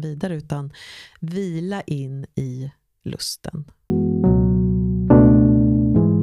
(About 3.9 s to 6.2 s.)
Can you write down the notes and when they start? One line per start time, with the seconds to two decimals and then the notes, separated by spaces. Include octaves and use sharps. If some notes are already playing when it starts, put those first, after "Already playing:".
Already playing: F#2 E3 G#3 B3 F#4
4.24 C#2 B2 F#3
5.10 C#2 B2 A3 D4
5.95 G#2 E3 G#3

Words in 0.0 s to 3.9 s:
vidare utan vila in i lusten.